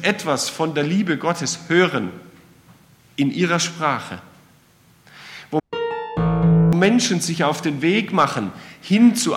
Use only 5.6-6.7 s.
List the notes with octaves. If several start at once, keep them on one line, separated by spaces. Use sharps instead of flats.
A#4
A5
A1
E3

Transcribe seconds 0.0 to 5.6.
etwas von der Liebe Gottes hören in ihrer Sprache. Wo